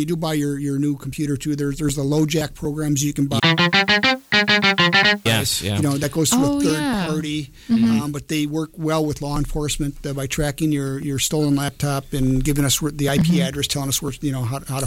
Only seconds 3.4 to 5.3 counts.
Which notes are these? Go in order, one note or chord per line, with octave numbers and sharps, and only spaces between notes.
E3
F3
G3
G#3
C4
G#3
G#3
G3
F3
G3
G#3